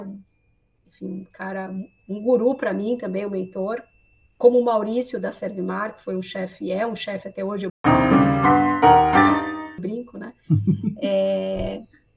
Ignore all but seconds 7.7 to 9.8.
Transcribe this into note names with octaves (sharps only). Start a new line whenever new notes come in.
A#1 D#2 C3 D#4 E4
D#2 C#3 G3
G2 B3 C6 B6
D#2 D#4 A#4 F#5
G2 G4 A6
D#4